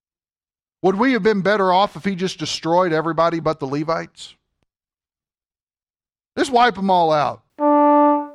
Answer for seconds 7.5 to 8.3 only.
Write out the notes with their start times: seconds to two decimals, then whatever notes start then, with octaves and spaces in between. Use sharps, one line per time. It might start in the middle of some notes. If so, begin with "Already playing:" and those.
7.61 D4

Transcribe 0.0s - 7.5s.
Would we have been better off if he just destroyed everybody but the Levites? Just wipe them all out.